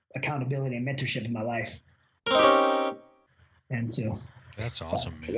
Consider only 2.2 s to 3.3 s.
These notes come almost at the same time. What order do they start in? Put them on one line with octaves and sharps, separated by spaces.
A#4 C4 D#4 G4 C#4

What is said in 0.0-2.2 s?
accountability and mentorship in my life.